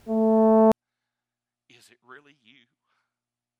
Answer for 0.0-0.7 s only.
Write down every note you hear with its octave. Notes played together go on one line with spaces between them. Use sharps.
A3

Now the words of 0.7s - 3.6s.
Is it really you?